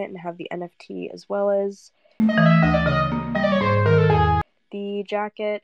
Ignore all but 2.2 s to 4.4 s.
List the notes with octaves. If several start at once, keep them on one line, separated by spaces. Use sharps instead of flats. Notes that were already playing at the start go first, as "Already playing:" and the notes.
Already playing: A3
D#5
E3
E5
D2 D#5
D5
C#3 D#5
A#3
G3 D#5
D5
C#5
G#2 C5
D#3 A#4
A4
E2 G#4